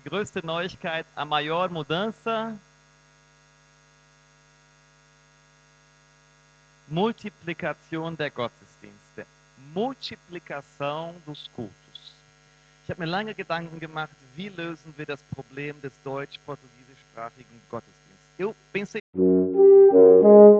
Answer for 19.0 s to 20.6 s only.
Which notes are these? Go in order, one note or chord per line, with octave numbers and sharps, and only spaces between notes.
F#2
G4
F#2
G#3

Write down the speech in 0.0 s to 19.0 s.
größte Neuigkeit, a maior mudança. Multiplikação der Gottesdienste. Multiplikação dos cultos. Ich habe mir lange Gedanken gemacht, wie lösen wir das Problem des deutsch-portugiesischsprachigen Gottesdienstes. Eu pensei